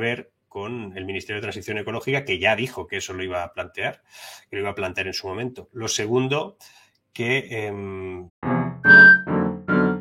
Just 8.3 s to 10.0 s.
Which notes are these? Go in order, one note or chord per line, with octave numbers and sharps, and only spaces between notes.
E2 C3 F3
F#2 C#3 F#3 A3 D4 G6
F2 D3 F#3 A#3 D#4
F2 D3 F#3 B3 D#4 F6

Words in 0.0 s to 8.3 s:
ver con el Ministerio de Transición Ecológica, que ya dijo que eso lo iba a plantear, que lo iba a plantear en su momento. Lo segundo que em,